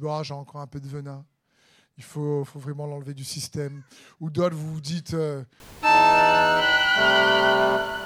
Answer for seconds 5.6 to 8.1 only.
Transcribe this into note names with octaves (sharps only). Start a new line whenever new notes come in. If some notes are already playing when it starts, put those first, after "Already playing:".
E2 D#4 A5 E6
F#6
G5 B5
C3 G3 A3